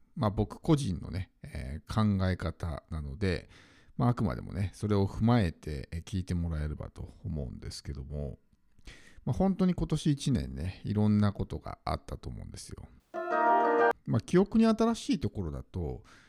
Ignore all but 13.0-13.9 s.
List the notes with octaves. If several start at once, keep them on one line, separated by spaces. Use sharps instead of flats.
F4 E5
A#3 D#4 A#4
G4 A#4
D4 G#4 A#4
D4 A#4 F5 G5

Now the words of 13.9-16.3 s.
まあ、記憶に新しいところだと、